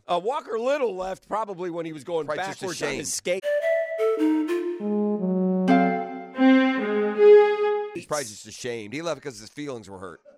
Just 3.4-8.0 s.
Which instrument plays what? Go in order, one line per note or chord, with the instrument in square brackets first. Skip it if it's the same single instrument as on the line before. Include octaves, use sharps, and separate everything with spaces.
[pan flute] D5
E5
A4
D#4
F4
[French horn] G#3
F#3
[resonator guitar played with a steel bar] C4 A4 F5
[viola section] C4
G#3
G#4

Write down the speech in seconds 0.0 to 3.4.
Uh, Walker Little left probably when he was going Probably backwards on his skates.